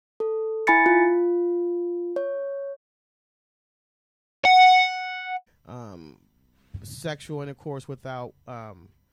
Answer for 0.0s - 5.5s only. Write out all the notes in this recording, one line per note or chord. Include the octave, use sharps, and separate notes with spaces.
A4
E4 G#5 B5 A6 C#7
F4
C#5
F#5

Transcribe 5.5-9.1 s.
um, sexual intercourse without um,